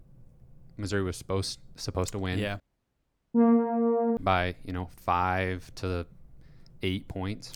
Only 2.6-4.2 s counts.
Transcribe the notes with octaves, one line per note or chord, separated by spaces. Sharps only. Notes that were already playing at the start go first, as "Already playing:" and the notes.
A#3